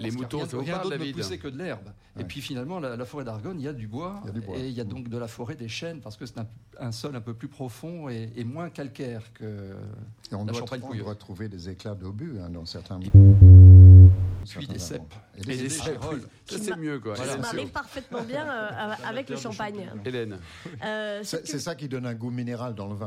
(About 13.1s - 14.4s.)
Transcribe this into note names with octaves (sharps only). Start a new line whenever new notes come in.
G2
F#2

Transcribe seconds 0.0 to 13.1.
Les parce moutons, rien, ça rien d'autre ne David poussait que de l'herbe. Et puis finalement, la, la forêt d'Argonne, il y a du bois, Il y a du bois. et il y a Mm. donc de la forêt des chênes parce que c'est un, un sol un peu plus profond et, et moins calcaire que Et on, la doit, Champagne on doit trouver des éclats d'obus hein, dans certains Et